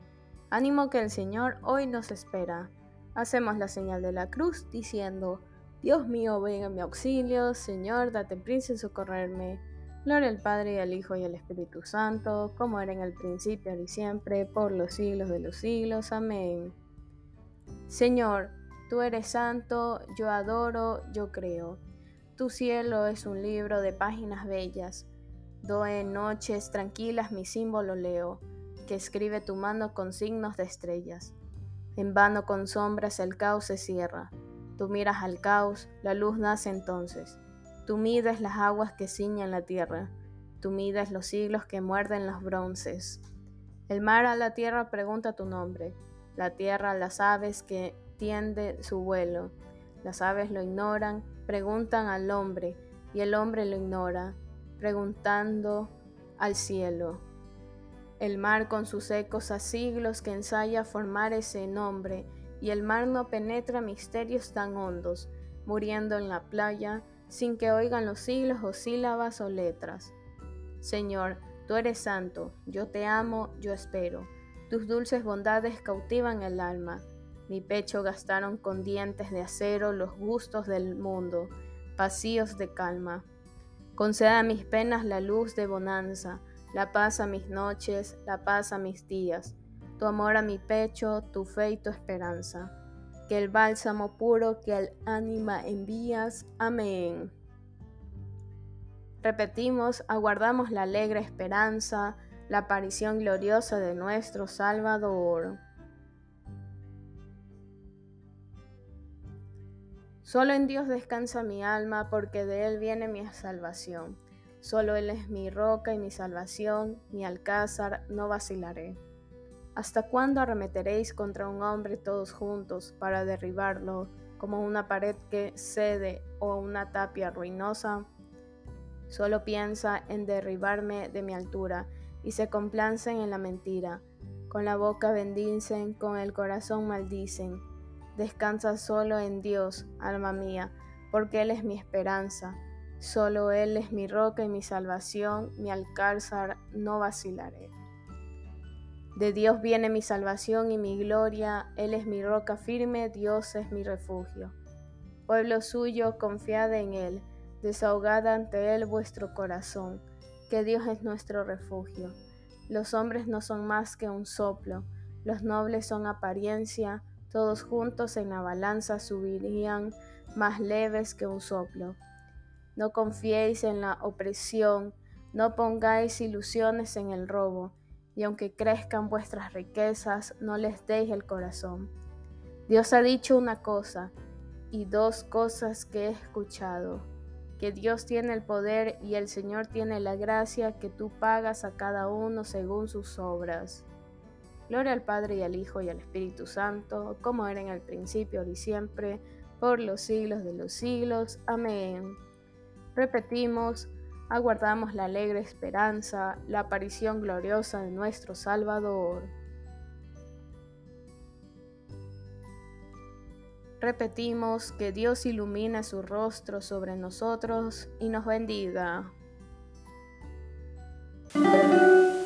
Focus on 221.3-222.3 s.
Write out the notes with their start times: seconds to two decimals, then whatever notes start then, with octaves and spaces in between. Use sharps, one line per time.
221.35 D4
221.44 G4
221.53 D5
221.63 D4
221.72 F#4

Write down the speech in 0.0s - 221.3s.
Ánimo que el Señor hoy nos espera. Hacemos la señal de la cruz diciendo, Dios mío, venga en mi auxilio, Señor, date prisa en socorrerme. Gloria al Padre y al Hijo y al Espíritu Santo, como era en el principio, ahora y siempre, por los siglos de los siglos. Amén. Señor, tú eres santo, yo adoro, yo creo. Tu cielo es un libro de páginas bellas. Do en noches tranquilas mi símbolo leo, que escribe tu mano con signos de estrellas. En vano con sombras el caos se cierra. Tú miras al caos, la luz nace entonces. Tú mides las aguas que ciñen la tierra, tú mides los siglos que muerden los bronces. El mar a la tierra pregunta tu nombre, la tierra a las aves que tiende su vuelo. Las aves lo ignoran, preguntan al hombre, y el hombre lo ignora, preguntando al cielo. El mar con sus ecos a siglos que ensaya formar ese nombre, y el mar no penetra misterios tan hondos, muriendo en la playa, sin que oigan los siglos o sílabas o letras. Señor, tú eres santo, yo te amo, yo espero. Tus dulces bondades cautivan el alma. Mi pecho gastaron con dientes de acero los gustos del mundo, vacíos de calma. Conceda a mis penas la luz de bonanza, la paz a mis noches, la paz a mis días, tu amor a mi pecho, tu fe y tu esperanza que el bálsamo puro que al ánima envías. Amén. Repetimos, aguardamos la alegre esperanza, la aparición gloriosa de nuestro Salvador. Solo en Dios descansa mi alma, porque de Él viene mi salvación. Solo Él es mi roca y mi salvación, mi alcázar, no vacilaré. ¿Hasta cuándo arremeteréis contra un hombre todos juntos para derribarlo como una pared que cede o una tapia ruinosa? Solo piensa en derribarme de mi altura y se complacen en la mentira. Con la boca bendicen, con el corazón maldicen. Descansa solo en Dios, alma mía, porque Él es mi esperanza. Solo Él es mi roca y mi salvación, mi alcázar, no vacilaré. De Dios viene mi salvación y mi gloria, Él es mi roca firme, Dios es mi refugio. Pueblo suyo, confiad en Él, desahogad ante Él vuestro corazón, que Dios es nuestro refugio. Los hombres no son más que un soplo, los nobles son apariencia, todos juntos en la balanza subirían más leves que un soplo. No confiéis en la opresión, no pongáis ilusiones en el robo y aunque crezcan vuestras riquezas, no les deis el corazón. Dios ha dicho una cosa y dos cosas que he escuchado, que Dios tiene el poder y el Señor tiene la gracia que tú pagas a cada uno según sus obras. Gloria al Padre y al Hijo y al Espíritu Santo, como era en el principio, ahora y siempre, por los siglos de los siglos. Amén. Repetimos, aguardamos la alegre esperanza, la aparición gloriosa de nuestro Salvador. Repetimos que Dios ilumine su rostro sobre nosotros y nos bendiga.